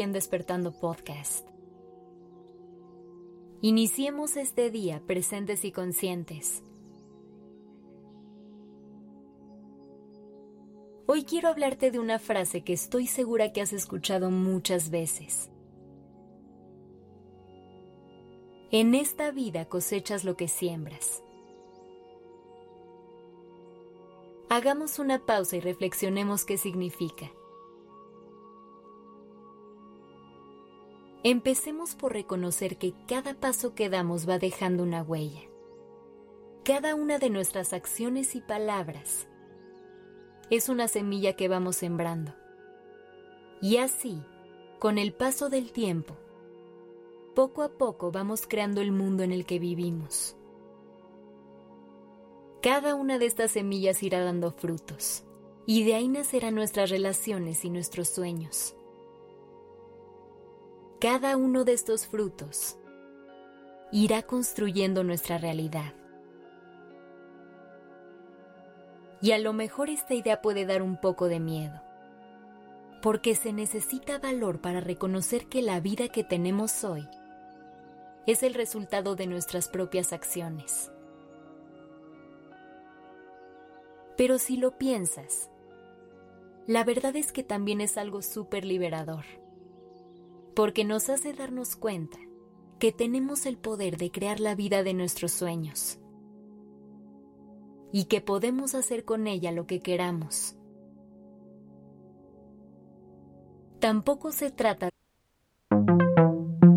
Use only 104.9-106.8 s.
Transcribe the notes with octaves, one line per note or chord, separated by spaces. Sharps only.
G#2
F3
C5
E3
F3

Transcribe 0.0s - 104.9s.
en Despertando Podcast. Iniciemos este día presentes y conscientes. Hoy quiero hablarte de una frase que estoy segura que has escuchado muchas veces. En esta vida cosechas lo que siembras. Hagamos una pausa y reflexionemos qué significa. Empecemos por reconocer que cada paso que damos va dejando una huella. Cada una de nuestras acciones y palabras es una semilla que vamos sembrando. Y así, con el paso del tiempo, poco a poco vamos creando el mundo en el que vivimos. Cada una de estas semillas irá dando frutos, y de ahí nacerán nuestras relaciones y nuestros sueños. Cada uno de estos frutos irá construyendo nuestra realidad. Y a lo mejor esta idea puede dar un poco de miedo, porque se necesita valor para reconocer que la vida que tenemos hoy es el resultado de nuestras propias acciones. Pero si lo piensas, la verdad es que también es algo súper liberador, porque nos hace darnos cuenta que tenemos el poder de crear la vida de nuestros sueños y que podemos hacer con ella lo que queramos. Tampoco se trata